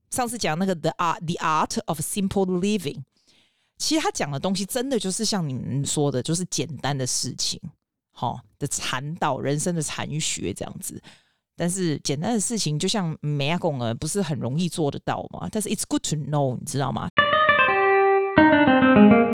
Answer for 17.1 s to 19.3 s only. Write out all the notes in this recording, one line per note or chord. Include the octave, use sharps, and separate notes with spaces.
D5
D#5
D5
C5
G4
D#4
D4
C4
C4
G#3
A#3